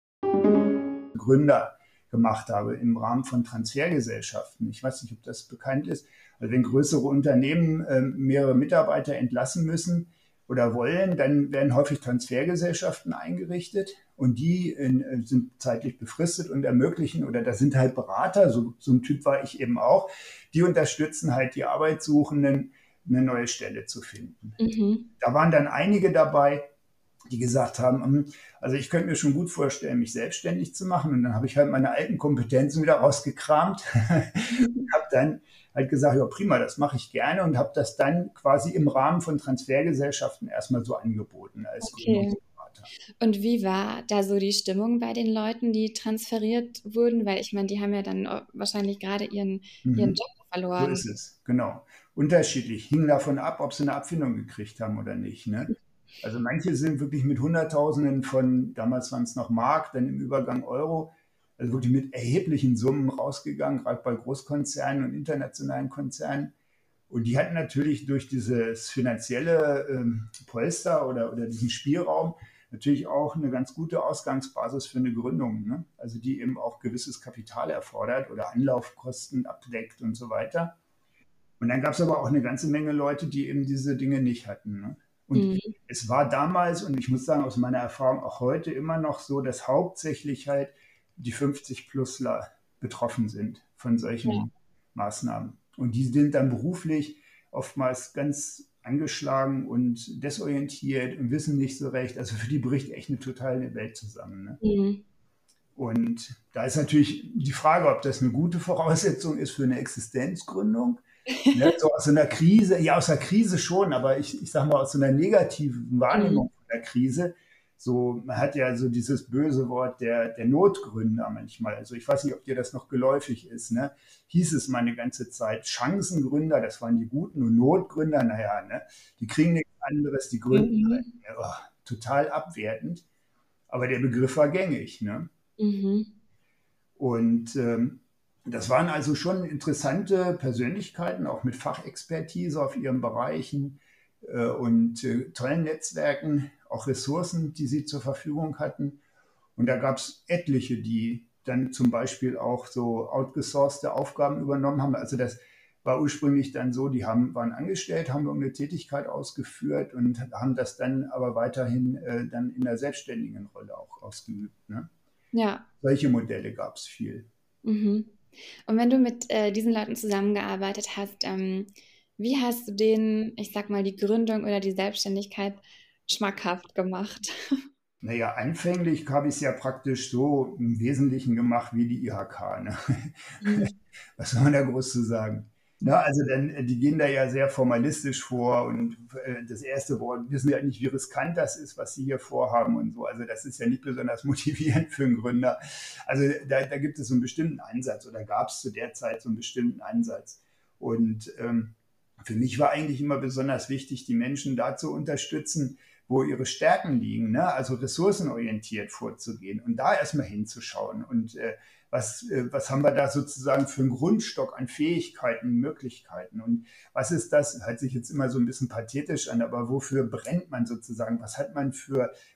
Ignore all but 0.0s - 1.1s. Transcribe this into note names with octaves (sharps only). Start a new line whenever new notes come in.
G4
G3
G#3
C#4